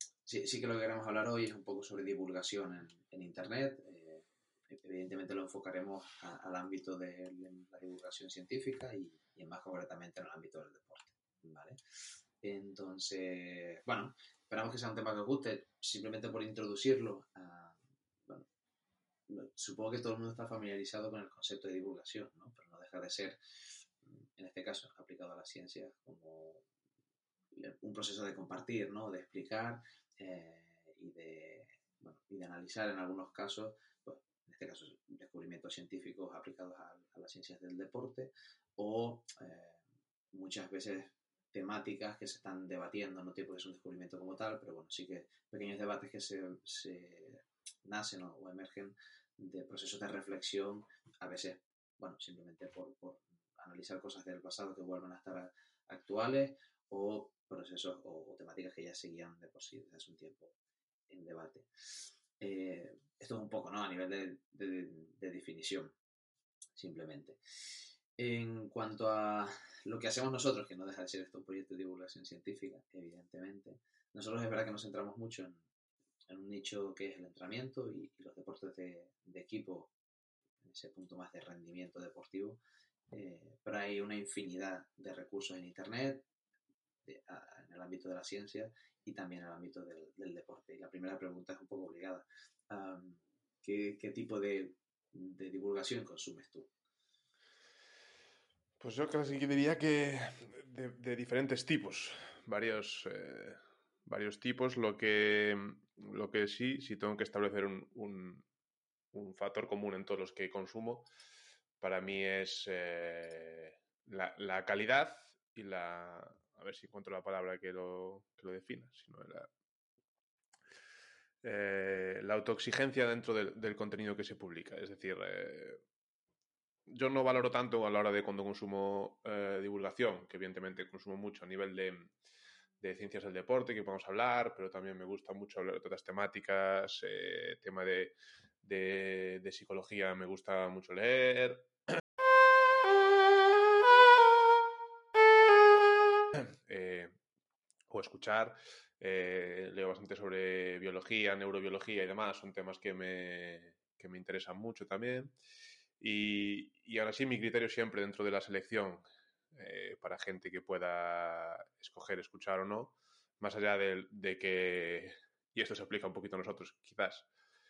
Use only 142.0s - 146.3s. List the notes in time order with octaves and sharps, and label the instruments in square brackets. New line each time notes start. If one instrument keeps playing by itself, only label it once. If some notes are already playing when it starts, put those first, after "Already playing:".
[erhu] C5
G4
G#4
B4
A#4
A4
G#4
G#4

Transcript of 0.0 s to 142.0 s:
sí, sí que lo que queremos hablar hoy es un poco sobre divulgación en, Internet. Eh, evidentemente lo enfocaremos a- al ámbito de la divulgación científica y, más concretamente en el ámbito del deporte. ¿vale? Entonces, bueno, esperamos que sea un tema que os guste, simplemente por introducirlo. a- bueno, no- supongo que todo el mundo está familiarizado con el concepto de divulgación, ¿no? pero no deja de ser, en este caso, aplicado a la ciencia, como un proceso de compartir, ¿no? de explicar eh, y, de, bueno, y de analizar en algunos casos, pues, en este caso, descubrimientos científicos aplicados a, las ciencias del deporte o eh, muchas veces temáticas que se están debatiendo, no tiene por qué ser un descubrimiento como tal, pero bueno, sí que pequeños debates que se, se nacen o, emergen de procesos de reflexión, a veces, bueno, simplemente por, por analizar cosas del pasado que vuelven a estar actuales o procesos o, o temáticas que ya seguían de por sí desde hace un tiempo en debate. Eh, esto es un poco, ¿no? A nivel de, de- de definición, simplemente. En cuanto a lo que hacemos nosotros, que no deja de ser esto un proyecto de divulgación científica, evidentemente, nosotros es verdad que nos centramos mucho en, en un nicho que es el entrenamiento y, los deportes de, equipo, en ese punto más de rendimiento deportivo. Eh, pero hay una infinidad de recursos en Internet, en el ámbito de la ciencia y también en el ámbito del, deporte. Y la primera pregunta es un poco obligada. ¿qué, tipo de, divulgación consumes tú? Pues yo casi diría que de, diferentes tipos, varios, eh, varios tipos. Lo que, lo que sí, si tengo que establecer un, factor común en todos los que consumo, para mí es eh, la, calidad y la... A ver si encuentro la palabra que lo, que lo defina, sino la, eh, la autoexigencia dentro del, contenido que se publica. Es decir, eh, yo no valoro tanto a la hora de cuando consumo divulgación, que evidentemente consumo mucho a nivel de, de ciencias del deporte que podemos hablar, pero también me gusta mucho hablar de otras temáticas, eh, tema de, de, psicología me gusta mucho leer